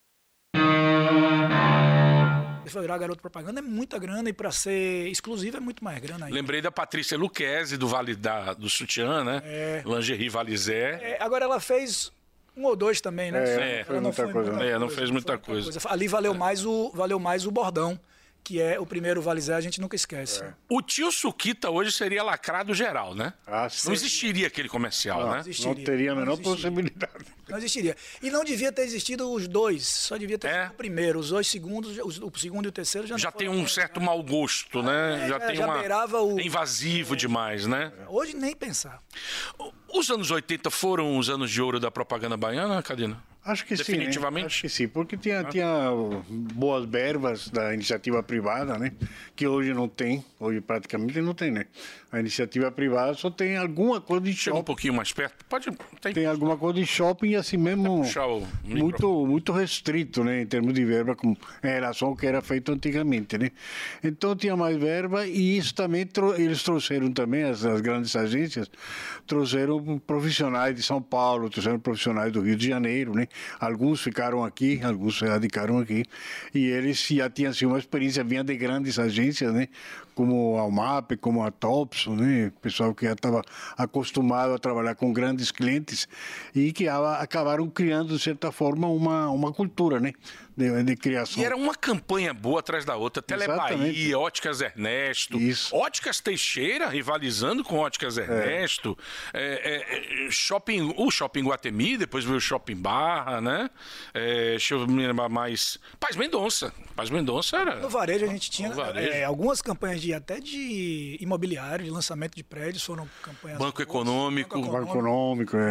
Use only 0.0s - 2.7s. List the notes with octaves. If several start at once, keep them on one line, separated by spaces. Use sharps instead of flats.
D#3
D2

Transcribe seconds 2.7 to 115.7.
virar garoto propaganda, é muita grana e pra ser exclusivo é muito mais grana ainda. Lembrei da Patrícia Luquezzi, do Vale da, do Sutiã, né? É. Lingerie Valizé. É, agora ela fez um ou dois também, né? É, não fez muita coisa, não. É, não fez muita foi coisa. Ali valeu mais o valeu mais o bordão, que é o primeiro Valizé, a gente nunca esquece. O tio Suquita hoje seria lacrado geral, né? Ah, sim. Não existiria aquele comercial, Não, né? existiria. não teria a menor possibilidade. Não existiria. E não devia ter existido os dois, só devia ter É. sido o primeiro. Os dois segundos, os- o segundo e o terceiro já, Já não tem um certo mau gosto, né? É, já já- tem já uma. beirava o- é invasivo demais, né? Hoje nem pensar. Os anos 80 foram os anos de ouro da propaganda baiana, Cadina? Acho que sim. Definitivamente? Né? Acho que sim, porque tinha, tinha boas verbas da iniciativa privada, né? Que hoje não tem, hoje praticamente não tem, né? A iniciativa privada só tem alguma coisa de Chega um shopping. pouquinho mais perto. Pode. Tem, Tem alguma coisa de shopping assim mesmo muito muito restrito, né, em termos de verba com, em relação ao que era feito antigamente, né? Então tinha mais verba e isso também eles trouxeram também as, as grandes agências trouxeram profissionais de São Paulo, trouxeram profissionais do Rio de Janeiro, né? Alguns ficaram aqui, alguns se radicaram aqui e eles já tinham assim, uma experiência vinha de grandes agências, né? Como a Almap, como a Topson, né? Pessoal que já estava acostumado a trabalhar com grandes clientes e que acabaram criando de certa forma uma uma cultura, né? De, de criação. E era uma campanha boa atrás da outra. Telebahia. Óticas Ernesto, Isso. Óticas Teixeira rivalizando com Óticas Ernesto, é, é, é, shopping, o Shopping Guatemi, depois veio o Shopping Barra, né? É, deixa eu me lembrar mais. Paz Mendonça. Paz Mendonça era. No varejo a gente tinha varejo. é, algumas campanhas de até de imobiliário, de lançamento de prédios, foram campanhas. Banco boas. Econômico. Banco econômico, é.